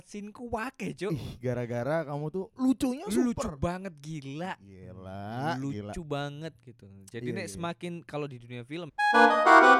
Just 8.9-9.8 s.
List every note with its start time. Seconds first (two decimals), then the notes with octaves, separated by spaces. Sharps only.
8.99 G#5
9.14 A#3 D4 B4 G#5
9.30 D#5
9.46 E4 F#4 G4 A#4 F5 F#5
9.62 C4 G4 B4 F#5